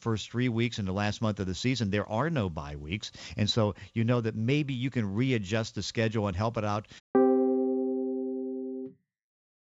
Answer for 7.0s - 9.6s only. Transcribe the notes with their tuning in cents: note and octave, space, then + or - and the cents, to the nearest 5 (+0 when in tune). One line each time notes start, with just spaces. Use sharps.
C4 -15 G4 +0 C5 +20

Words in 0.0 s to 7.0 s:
first three weeks in the last month of the season there are no bye weeks, and so you know that maybe you can readjust the schedule and help it out